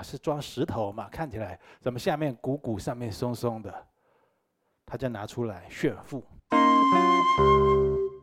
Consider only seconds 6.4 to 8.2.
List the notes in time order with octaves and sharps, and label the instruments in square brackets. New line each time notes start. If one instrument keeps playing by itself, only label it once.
[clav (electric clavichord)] A#3 D#4 [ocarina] C#4 [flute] C6
[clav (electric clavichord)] F#3 F4
[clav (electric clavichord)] C#2 [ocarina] G4